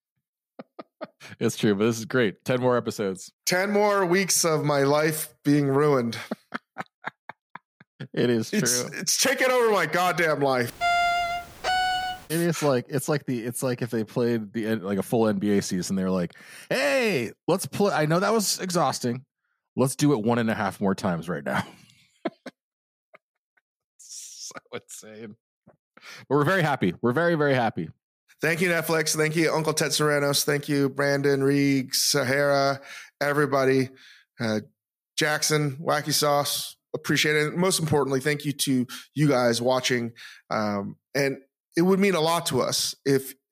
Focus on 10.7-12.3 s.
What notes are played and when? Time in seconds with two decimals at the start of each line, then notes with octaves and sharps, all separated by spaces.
10.81 F5
11.64 F#5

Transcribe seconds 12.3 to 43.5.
It is like it's like the it's like if they played the like a full NBA season, they're like, "Hey, let's play." I know that was exhausting. Let's do it one and a half more times right now. so insane. But we're very happy. We're very very happy. Thank you, Netflix. Thank you, Uncle Ted Sarandos. Thank you, Brandon Riegg, Sahara, everybody, uh, Jackson, Wacky Sauce, appreciate it. And most importantly, thank you to you guys watching. Um, and it would mean a lot to us if